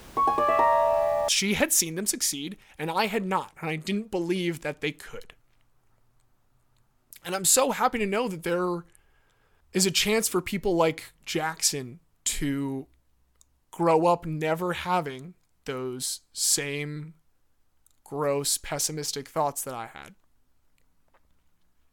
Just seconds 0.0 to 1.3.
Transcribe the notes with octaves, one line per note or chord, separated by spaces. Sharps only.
C#6
G#5
D5
E5
A#5